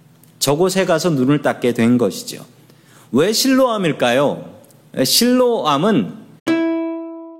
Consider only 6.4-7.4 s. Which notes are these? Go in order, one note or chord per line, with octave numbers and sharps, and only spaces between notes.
E4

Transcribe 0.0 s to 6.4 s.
저곳에 가서 눈을 닦게 된 것이죠. 왜 실로암일까요? 실로암은